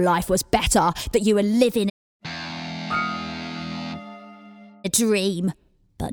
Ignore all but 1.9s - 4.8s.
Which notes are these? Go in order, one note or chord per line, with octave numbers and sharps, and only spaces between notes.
E2 G#3 D4 F5
D#6 F6 C#7